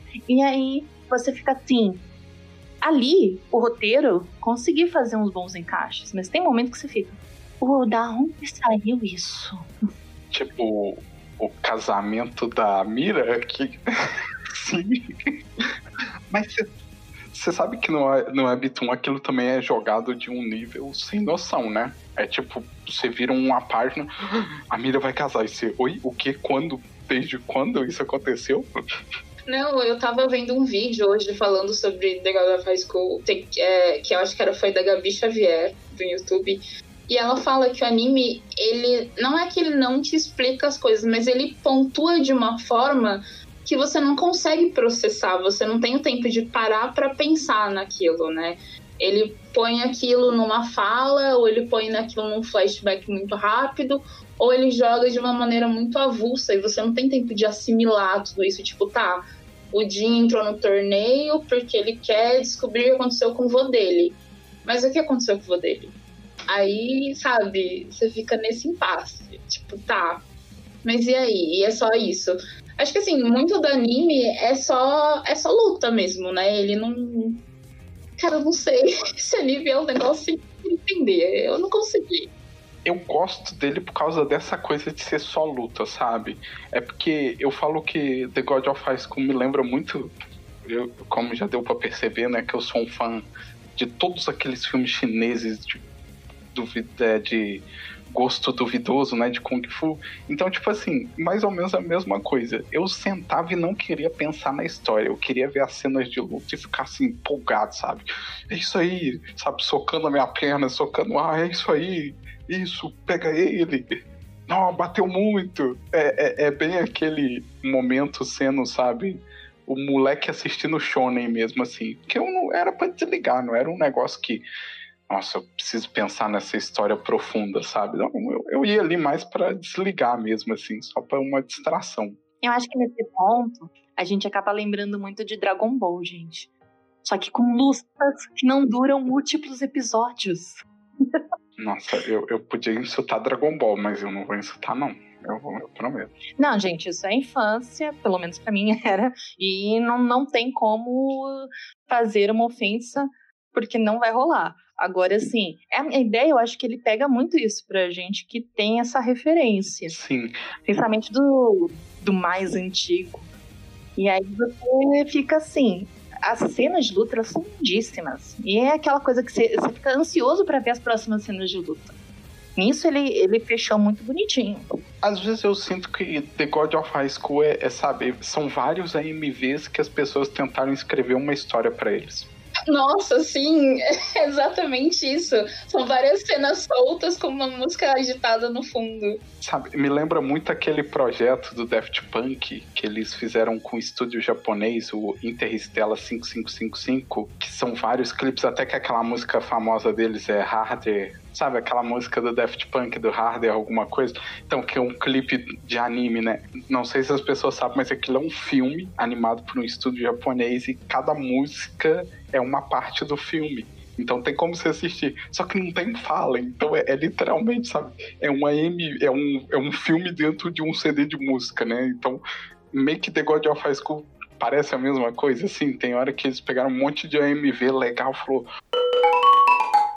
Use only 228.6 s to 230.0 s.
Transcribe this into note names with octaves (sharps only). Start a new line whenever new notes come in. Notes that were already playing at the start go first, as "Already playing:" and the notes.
B4
B4
G#5
B5
C#6
C#6
B5
A5
G#5